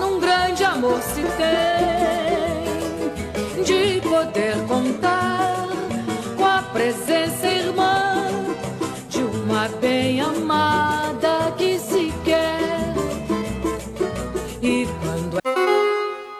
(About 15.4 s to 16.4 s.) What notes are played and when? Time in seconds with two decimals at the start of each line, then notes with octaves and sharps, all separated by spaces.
15.45 C4
15.56 F#4
15.67 G#4